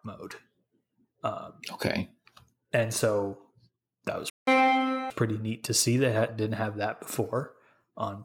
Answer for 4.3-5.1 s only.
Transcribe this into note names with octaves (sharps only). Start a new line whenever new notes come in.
C4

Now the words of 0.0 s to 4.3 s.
mode. Um, okay. And so that was